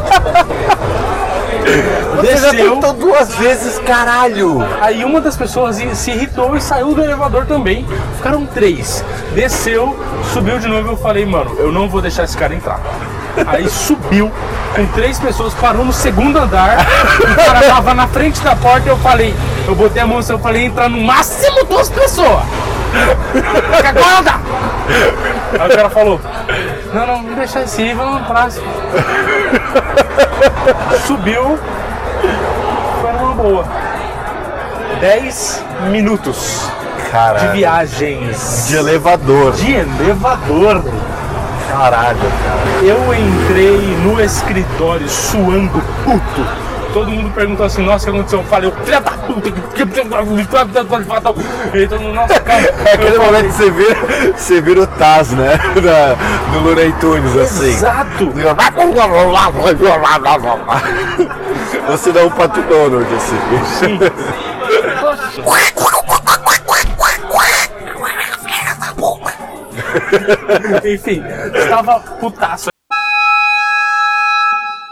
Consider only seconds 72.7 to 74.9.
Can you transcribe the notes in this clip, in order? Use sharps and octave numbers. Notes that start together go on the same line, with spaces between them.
G#5 E6